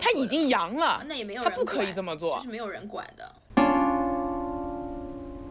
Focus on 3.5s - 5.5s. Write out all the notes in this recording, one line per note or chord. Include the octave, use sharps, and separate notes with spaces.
C#4 D4 F4